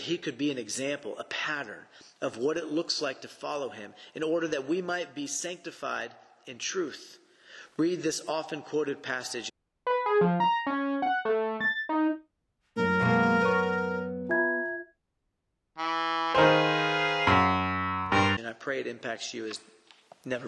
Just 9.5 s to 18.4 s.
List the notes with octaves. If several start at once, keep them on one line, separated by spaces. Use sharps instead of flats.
B4
G#4
F3
A#5
C#4
F#5
A3
A6
D#4
F#2 A2 A#4
B2 G#3 A#3
B3 C#5
F4 E5 G#5 A#5 B5 G#6
E3
D#3 G#4 B4 C5 F5
F#2
G2 A#4 C5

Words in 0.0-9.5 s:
he could be an example, a pattern of what it looks like to follow him in order that we might be sanctified in truth. Read this often quoted passage,